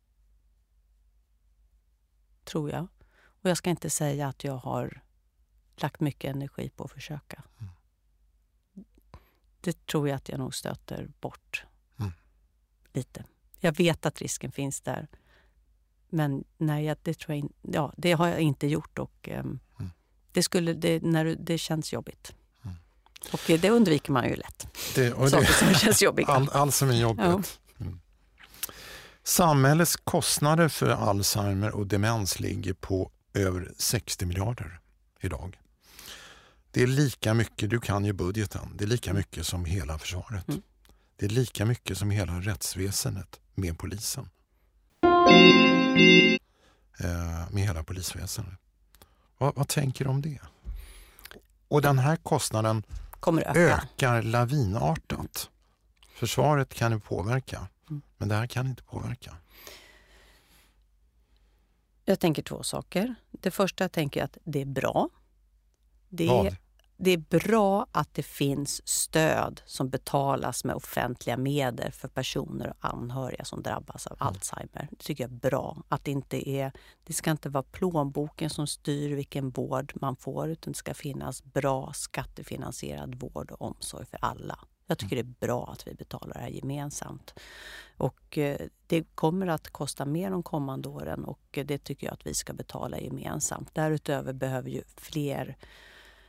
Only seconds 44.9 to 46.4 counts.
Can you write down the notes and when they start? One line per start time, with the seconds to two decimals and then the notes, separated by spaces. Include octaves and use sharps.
45.03 F4
45.26 F3 A3 C4 D#4 F#4
45.96 F3 A3 D#4 F#4